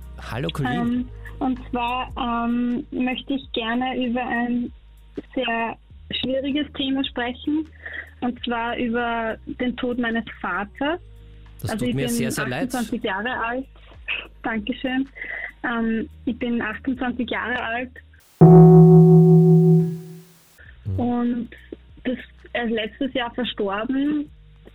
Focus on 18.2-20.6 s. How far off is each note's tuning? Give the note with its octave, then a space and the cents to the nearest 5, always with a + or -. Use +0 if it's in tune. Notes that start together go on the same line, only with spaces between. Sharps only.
E3 +0 F#4 +0